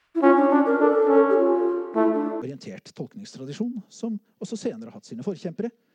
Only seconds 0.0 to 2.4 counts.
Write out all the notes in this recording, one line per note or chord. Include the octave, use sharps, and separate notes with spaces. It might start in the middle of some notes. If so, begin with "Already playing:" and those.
E4
C#4 F4
D4
C#4 D4
A#4
D4 A4
C#4
G4
F4
A3 E4
D4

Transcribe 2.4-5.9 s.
orientert tolkningstradisjon, som også senere har hatt sine forkjempere,